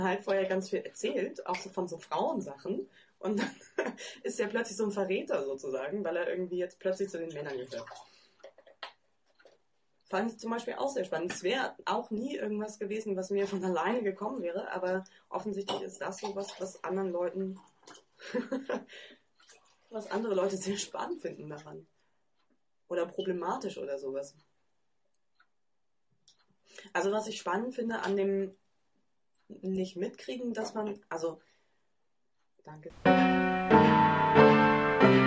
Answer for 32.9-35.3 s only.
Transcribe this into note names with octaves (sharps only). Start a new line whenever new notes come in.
F#3 C4 F#4
G2 D#3 A3
D3 A3 D4 A4 C5
C3 G3 C4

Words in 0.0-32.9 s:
halt vorher ganz viel erzählt, auch so von so Frauensachen. Und dann ist er plötzlich so ein Verräter sozusagen, weil er irgendwie jetzt plötzlich zu den Männern gehört. Fand ich zum Beispiel auch sehr spannend. Es wäre auch nie irgendwas gewesen, was mir von alleine gekommen wäre, aber offensichtlich ist das so was, was anderen Leuten, was andere Leute sehr spannend finden daran. Oder problematisch oder sowas. Also was ich spannend finde an dem nicht mitkriegen, dass man, also danke